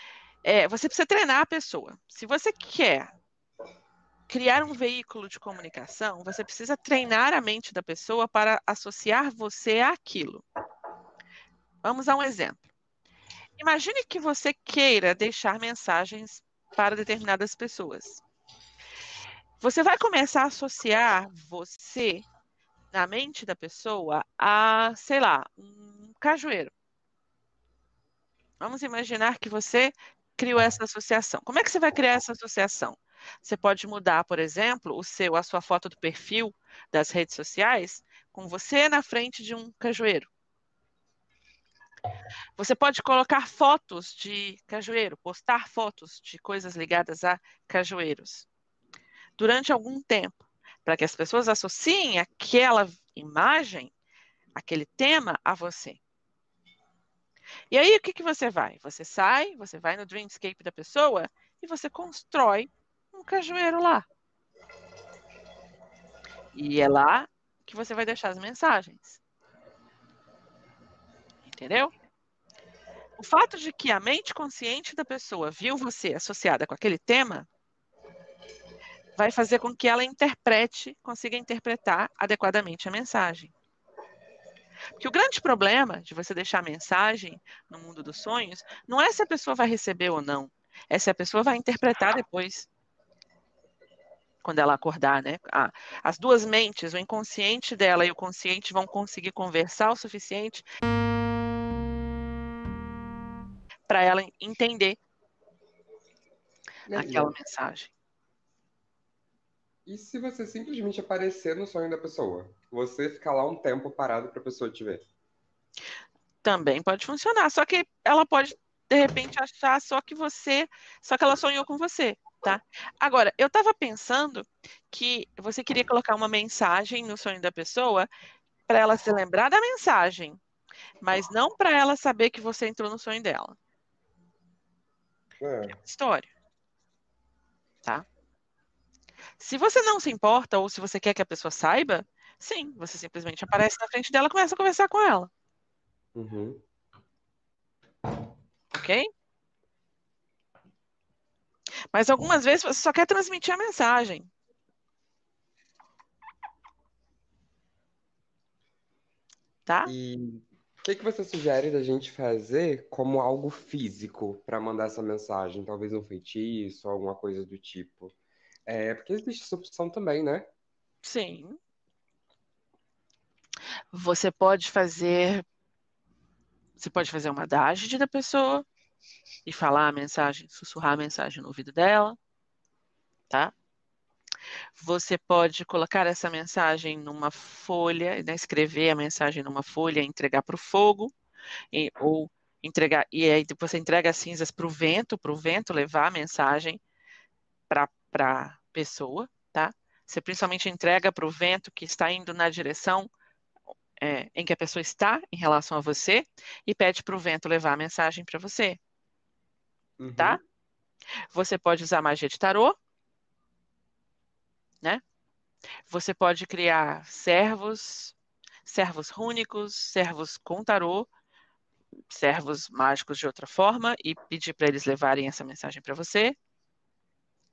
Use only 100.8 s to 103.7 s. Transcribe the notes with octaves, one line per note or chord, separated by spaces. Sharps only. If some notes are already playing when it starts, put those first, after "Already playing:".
G#1 A#3
C2
D#1 G3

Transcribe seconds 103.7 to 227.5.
para ela entender aquela mensagem. E se você simplesmente aparecer no sonho da pessoa? Você ficar lá um tempo parado para a pessoa te ver? Também pode funcionar, só que ela pode de repente achar só que você, só que ela sonhou com você tá? Agora, eu estava pensando que você queria colocar uma mensagem no sonho da pessoa para ela se lembrar da mensagem, mas não para ela saber que você entrou no sonho dela. É. é história. Tá? Se você não se importa ou se você quer que a pessoa saiba, sim, você simplesmente aparece na frente dela e começa a conversar com ela. Uhum. Ok? Mas algumas vezes você só quer transmitir a mensagem. Tá? E o que, que você sugere da gente fazer como algo físico para mandar essa mensagem? Talvez um feitiço, alguma coisa do tipo. É, porque existe essa opção também, né? Sim. Você pode fazer. Você pode fazer uma dágide da pessoa e falar a mensagem, sussurrar a mensagem no ouvido dela, tá? Você pode colocar essa mensagem numa folha, né, escrever a mensagem numa folha, entregar para o fogo, e, ou entregar e aí você entrega as cinzas para o vento, para o vento levar a mensagem para a pessoa, tá? Você principalmente entrega para o vento que está indo na direção é, em que a pessoa está em relação a você e pede para o vento levar a mensagem para você, Uhum. tá? Você pode usar magia de tarô, né? Você pode criar servos, servos rúnicos, servos com tarô, servos mágicos de outra forma e pedir para eles levarem essa mensagem para você.